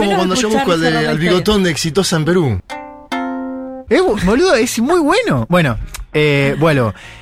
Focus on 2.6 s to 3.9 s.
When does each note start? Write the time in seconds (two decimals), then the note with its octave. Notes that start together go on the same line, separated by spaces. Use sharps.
2.70 C4 D4
3.12 C4 F4 A4 A#4